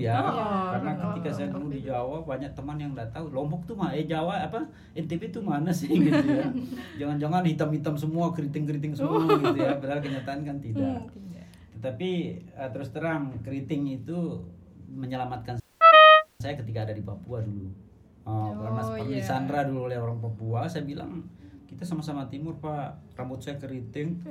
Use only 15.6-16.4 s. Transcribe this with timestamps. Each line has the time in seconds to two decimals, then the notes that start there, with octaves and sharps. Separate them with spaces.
15.82 E5
15.93 D#5